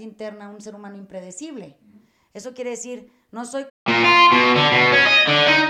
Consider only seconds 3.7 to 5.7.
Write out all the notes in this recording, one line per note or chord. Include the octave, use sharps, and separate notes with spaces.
A#2
F4
B2
D3
B2
C#4
D#5
D3
D#4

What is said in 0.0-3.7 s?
interna, un ser humano impredecible. Eso quiere decir, no soy